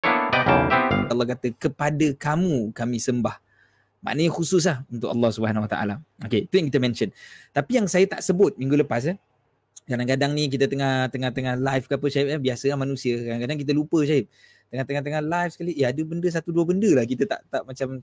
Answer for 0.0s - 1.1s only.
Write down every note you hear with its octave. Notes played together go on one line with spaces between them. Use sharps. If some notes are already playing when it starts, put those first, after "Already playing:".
A#3 B3 D4 E4 A4 C#5
C3 B3 D5 D#5 G5
B1 E2 C#3 A#3 G5 A5
B3 C4 E4 G4 E5
G1 F5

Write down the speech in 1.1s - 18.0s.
Allah kata kepada kamu kami sembah. Maknanya khusus lah untuk Allah Subhanahu Wa Taala. Okey, itu yang kita mention. Tapi yang saya tak sebut minggu lepas eh kadang-kadang ni kita tengah tengah tengah live ke apa Syahib eh biasa kan manusia. Kadang-kadang kita lupa Syahib tengah-tengah tengah live sekali ya ada benda satu dua benda lah kita tak tak macam